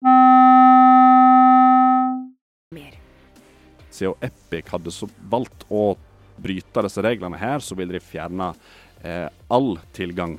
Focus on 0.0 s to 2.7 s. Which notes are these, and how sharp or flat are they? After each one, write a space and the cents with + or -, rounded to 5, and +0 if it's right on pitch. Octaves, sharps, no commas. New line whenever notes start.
C4 -35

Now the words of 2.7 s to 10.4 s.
mer. Siden Epic hadde så valgt å bryte disse reglene her, så ville de fjerne eh, all tilgang